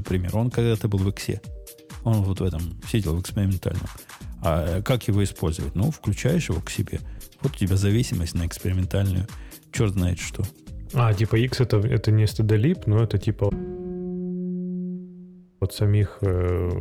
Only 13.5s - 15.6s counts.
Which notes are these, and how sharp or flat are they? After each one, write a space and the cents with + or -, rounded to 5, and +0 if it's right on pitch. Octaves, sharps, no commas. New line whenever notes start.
F#3 -45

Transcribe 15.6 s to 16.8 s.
от самих... Э,